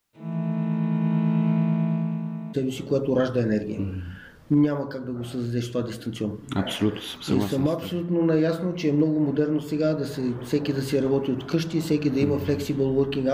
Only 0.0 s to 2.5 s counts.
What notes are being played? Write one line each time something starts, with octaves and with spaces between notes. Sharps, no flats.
D#3 E3 A3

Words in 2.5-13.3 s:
себе си, която ражда енергия. Mm-hmm няма как да го създадеш това дистанционно. Абсолютно съм съгласен. Съм абсолютно наясно, че е много модерно сега да се, всеки да си работи от къщи, всеки да има flexible working